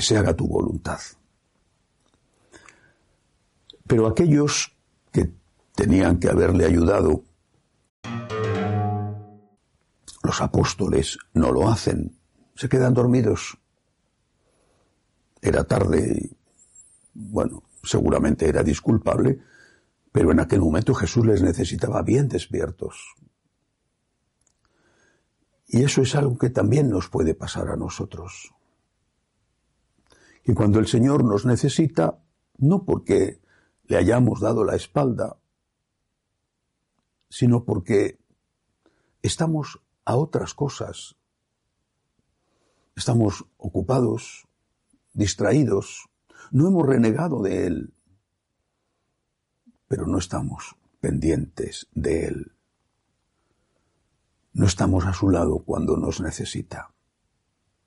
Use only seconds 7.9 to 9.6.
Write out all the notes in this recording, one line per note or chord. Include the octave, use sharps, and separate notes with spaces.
A#2
A2
G2
G#2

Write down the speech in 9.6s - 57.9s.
los apóstoles no lo hacen, se quedan dormidos. Era tarde bueno, seguramente era disculpable, pero en aquel momento Jesús les necesitaba bien despiertos. Y eso es algo que también nos puede pasar a nosotros. Y cuando el Señor nos necesita, no porque le hayamos dado la espalda, sino porque estamos a otras cosas. Estamos ocupados, distraídos, no hemos renegado de Él, pero no estamos pendientes de Él. No estamos a su lado cuando nos necesita.